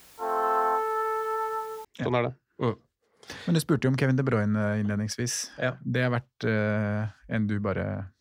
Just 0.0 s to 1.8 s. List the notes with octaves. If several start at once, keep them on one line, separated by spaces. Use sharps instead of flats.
A3 C4 F4 A4